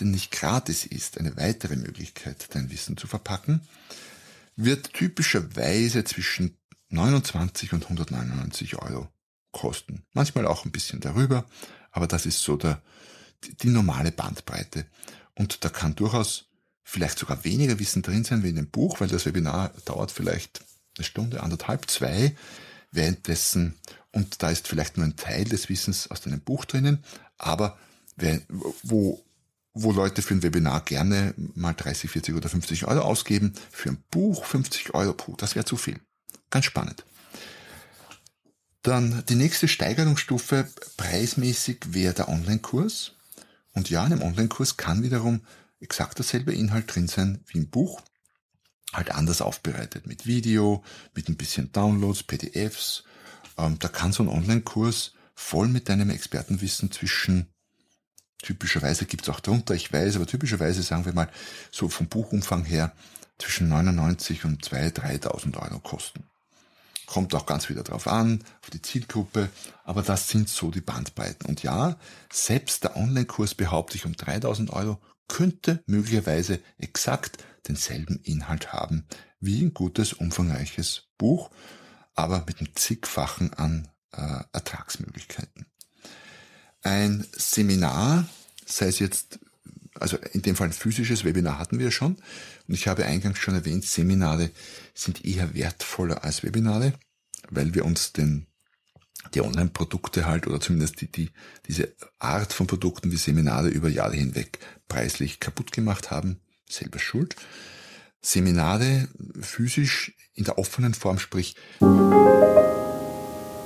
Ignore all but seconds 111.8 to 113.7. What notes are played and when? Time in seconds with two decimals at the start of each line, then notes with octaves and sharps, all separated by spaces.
111.81 G2 G3 A#3 C#4 G4
111.97 G4
112.12 G#4
112.26 C5
112.41 D#5
112.56 D#5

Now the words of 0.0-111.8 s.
denn nicht gratis ist, eine weitere Möglichkeit, dein Wissen zu verpacken, wird typischerweise zwischen 29 und 199 Euro kosten. Manchmal auch ein bisschen darüber, aber das ist so der, die normale Bandbreite. Und da kann durchaus vielleicht sogar weniger Wissen drin sein wie in dem Buch, weil das Webinar dauert vielleicht eine Stunde, anderthalb, zwei, währenddessen, und da ist vielleicht nur ein Teil des Wissens aus deinem Buch drinnen, aber wo, wo Leute für ein Webinar gerne mal 30, 40 oder 50 Euro ausgeben, für ein Buch 50 Euro, puh, das wäre zu viel. Ganz spannend. Dann die nächste Steigerungsstufe preismäßig wäre der Online-Kurs. Und ja, in einem Online-Kurs kann wiederum exakt dasselbe Inhalt drin sein wie im Buch halt anders aufbereitet mit Video, mit ein bisschen Downloads, PDFs. Ähm, da kann so ein Online-Kurs voll mit deinem Expertenwissen zwischen typischerweise gibt's auch drunter, ich weiß, aber typischerweise sagen wir mal so vom Buchumfang her zwischen 99 und 2.000, 3.000 Euro kosten. Kommt auch ganz wieder drauf an, auf die Zielgruppe, aber das sind so die Bandbreiten. Und ja, selbst der Online-Kurs behaupte ich um 3.000 Euro könnte möglicherweise exakt denselben Inhalt haben wie ein gutes, umfangreiches Buch, aber mit einem zigfachen an äh, Ertragsmöglichkeiten. Ein Seminar, sei es jetzt, also in dem Fall ein physisches Webinar hatten wir schon, und ich habe eingangs schon erwähnt, Seminare sind eher wertvoller als Webinare, weil wir uns den die Online-Produkte halt oder zumindest die, die, diese Art von Produkten wie Seminare über Jahre hinweg preislich kaputt gemacht haben, selber schuld. Seminare physisch in der offenen Form, sprich